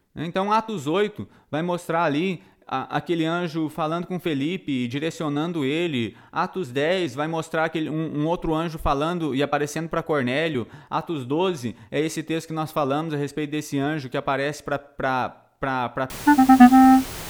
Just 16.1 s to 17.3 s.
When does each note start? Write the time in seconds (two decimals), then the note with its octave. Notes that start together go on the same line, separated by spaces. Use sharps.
16.27 D4
16.38 C4
16.49 C4
16.60 B3
16.70 C4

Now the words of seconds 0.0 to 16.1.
Então, Atos 8 vai mostrar ali aquele anjo falando com Felipe, direcionando ele. Atos 10 vai mostrar aquele, um, um outro anjo falando e aparecendo para Cornélio. Atos 12 é esse texto que nós falamos a respeito desse anjo que aparece para